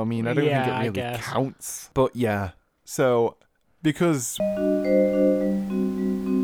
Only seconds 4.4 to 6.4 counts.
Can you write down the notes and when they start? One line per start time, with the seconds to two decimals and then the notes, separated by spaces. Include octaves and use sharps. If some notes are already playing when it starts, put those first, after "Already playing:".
Already playing: G3 D#5
4.57 D4 F#4
4.85 G3 C5
5.13 D4 F#4
5.41 G3
5.70 C4 F#4
5.98 G3
6.26 C4 F#4